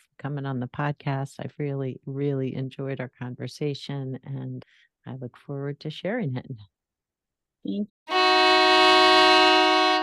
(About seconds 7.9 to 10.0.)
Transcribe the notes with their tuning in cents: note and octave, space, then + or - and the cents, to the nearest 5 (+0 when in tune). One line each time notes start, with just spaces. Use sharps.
D#4 +20 F#4 +0